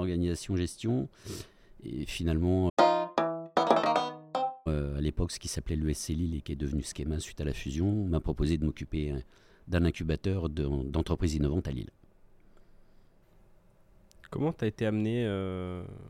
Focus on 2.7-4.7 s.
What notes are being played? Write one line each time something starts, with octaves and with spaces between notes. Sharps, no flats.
F3 D#4 F4
E3
E3 B3
A#3
E3
A3
D#3 A#3
B3
C4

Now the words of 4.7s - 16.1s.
à l'époque, ce qui s'appelait l'ESC Lille et qui est devenu Schema suite à la fusion, m'a proposé de m'occuper d'un incubateur d'entreprises innovantes à Lille. Comment tu as été amené euh,